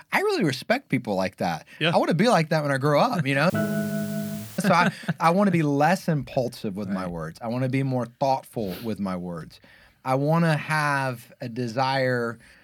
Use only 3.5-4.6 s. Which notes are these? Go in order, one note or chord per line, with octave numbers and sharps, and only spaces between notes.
A2 D#3 G#3 E5 F#6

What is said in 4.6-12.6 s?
So I, I want to be less impulsive with my words. I want to be more thoughtful with my words. I want to have a desire